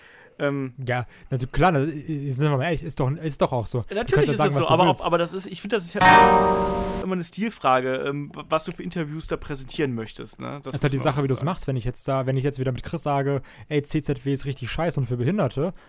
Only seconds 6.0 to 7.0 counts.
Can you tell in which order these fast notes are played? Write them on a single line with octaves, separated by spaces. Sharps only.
F#3 D#4 G3 A#3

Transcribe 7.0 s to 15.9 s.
immer eine Stilfrage, ähm, was du für Interviews da präsentieren möchtest. Ne? Das ist halt die Sache, wie du es machst, wenn ich jetzt da, wenn ich jetzt wieder mit Chris sage, ey, CZW ist richtig scheiße und für Behinderte,